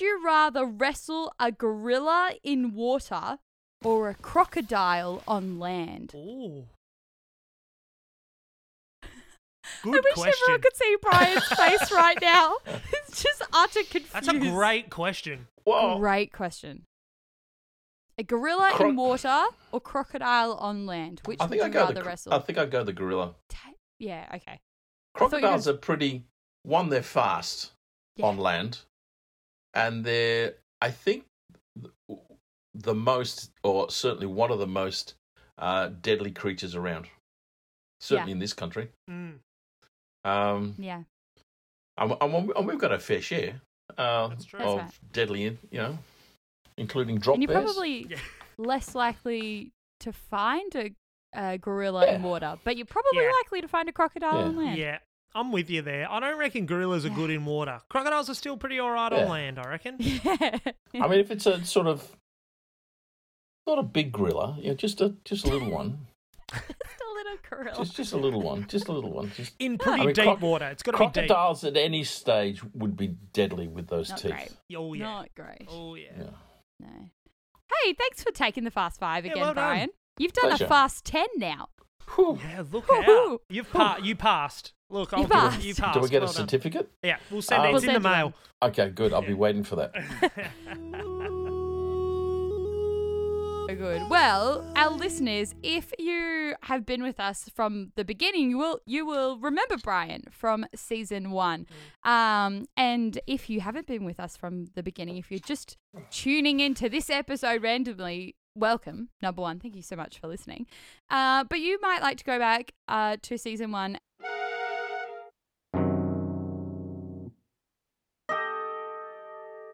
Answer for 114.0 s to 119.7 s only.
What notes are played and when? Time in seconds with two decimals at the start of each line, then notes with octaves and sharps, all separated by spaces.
114.24 G#4 A#4 F5 F#5
115.74 F#2 C3 D#3 F#3
118.29 G4 A4 D#5